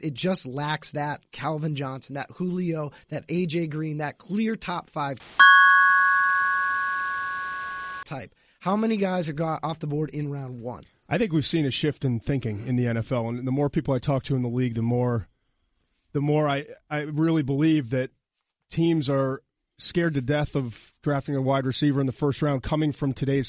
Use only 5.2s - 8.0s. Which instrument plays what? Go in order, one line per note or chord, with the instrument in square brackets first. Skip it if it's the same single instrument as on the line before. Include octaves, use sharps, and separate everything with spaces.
[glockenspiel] C#6 F#6 G#6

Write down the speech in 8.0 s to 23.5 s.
type. How many guys are got off the board in round one? I think we've seen a shift in thinking in the NFL. And the more people I talk to in the league, the more, the more I, I really believe that teams are scared to death of drafting a wide receiver in the first round coming from today's